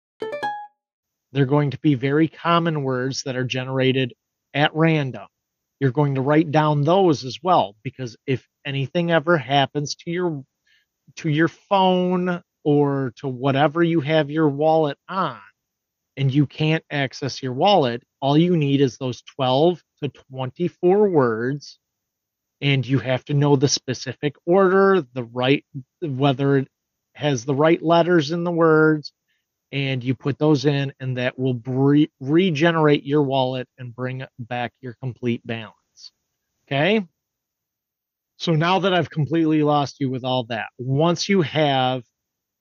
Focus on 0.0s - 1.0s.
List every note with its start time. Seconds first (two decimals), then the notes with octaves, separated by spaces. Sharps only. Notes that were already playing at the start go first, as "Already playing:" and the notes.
0.22 A4
0.32 D5
0.43 G#5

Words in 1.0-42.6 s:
They're going to be very common words that are generated at random you're going to write down those as well because if anything ever happens to your to your phone or to whatever you have your wallet on and you can't access your wallet all you need is those 12 to 24 words and you have to know the specific order the right whether it has the right letters in the words and you put those in, and that will bre- regenerate your wallet and bring back your complete balance. Okay. So now that I've completely lost you with all that, once you have